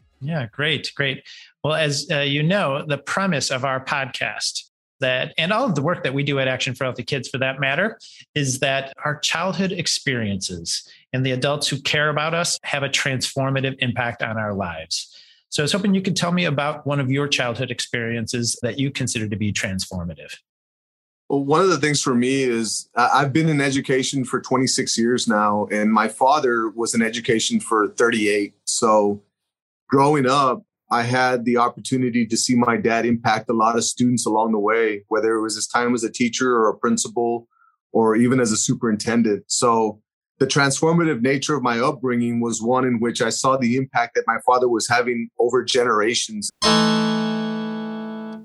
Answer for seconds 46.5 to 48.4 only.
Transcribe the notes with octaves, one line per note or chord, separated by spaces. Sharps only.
E3 A3 D#4 C6